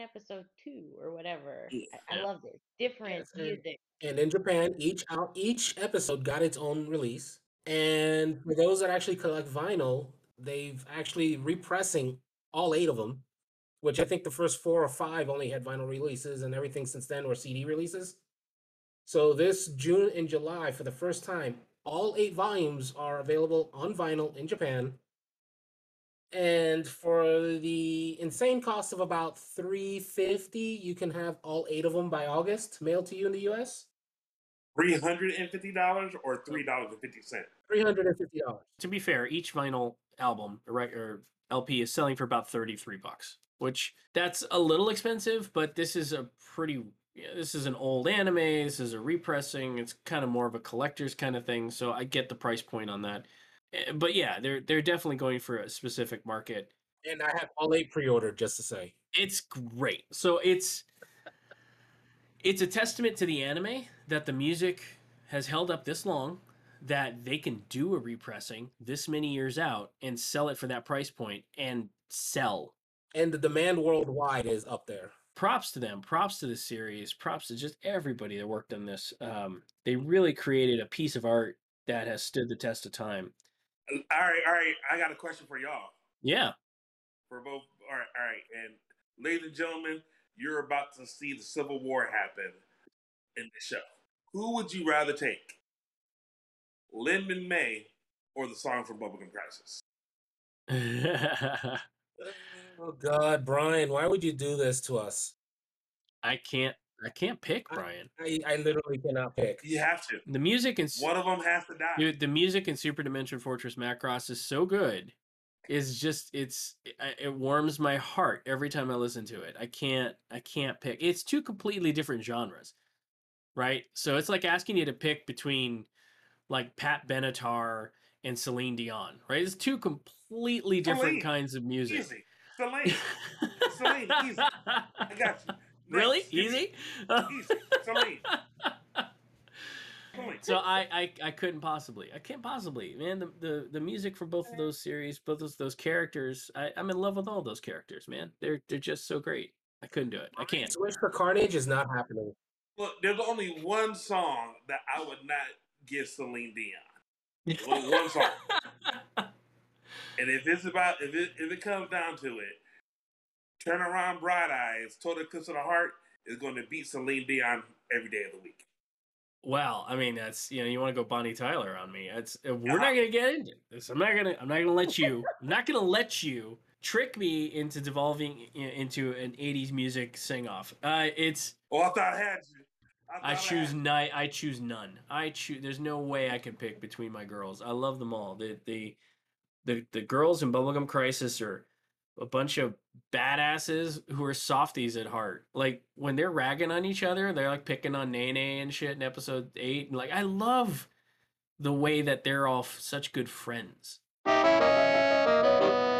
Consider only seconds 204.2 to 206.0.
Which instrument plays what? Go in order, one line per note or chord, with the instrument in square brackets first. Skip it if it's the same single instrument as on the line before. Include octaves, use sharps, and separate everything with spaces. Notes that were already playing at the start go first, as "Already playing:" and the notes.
[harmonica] D#4 G4 [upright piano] E5
[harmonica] C#4 E4 [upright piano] E5
[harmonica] A#3 C#4 [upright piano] D#5
[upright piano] E5
E5
D#5
[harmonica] A#3 [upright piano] D#5
[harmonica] B3 [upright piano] C#5
[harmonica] D#3 G3 B3